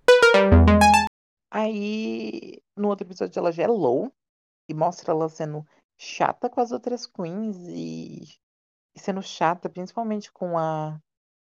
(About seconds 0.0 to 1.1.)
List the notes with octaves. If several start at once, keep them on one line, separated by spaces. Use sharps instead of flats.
B4
A#4
G3
E2
G#3
G#5
A5